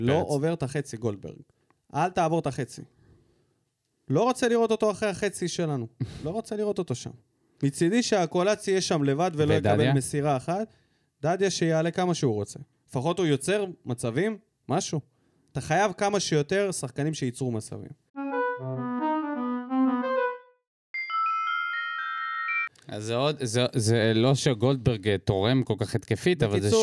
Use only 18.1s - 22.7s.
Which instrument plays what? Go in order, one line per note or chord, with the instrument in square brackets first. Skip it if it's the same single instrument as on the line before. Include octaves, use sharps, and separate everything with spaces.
[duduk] C#4
B4
C3
B3
D#4
D4
B3
C4
B3
C5
B4
[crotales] C7
E6
D#7
F6
A#6
G6
A#6
A#6
D7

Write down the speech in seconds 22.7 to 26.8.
אז זה עוד, זה, זה לא שגולדברג אה, תורם כל כך התקפית, אבל זה בקיצור,